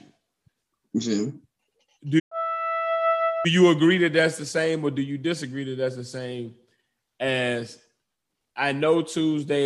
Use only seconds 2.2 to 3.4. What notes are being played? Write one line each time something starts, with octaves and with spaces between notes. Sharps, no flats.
E5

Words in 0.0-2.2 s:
you. You feel? Do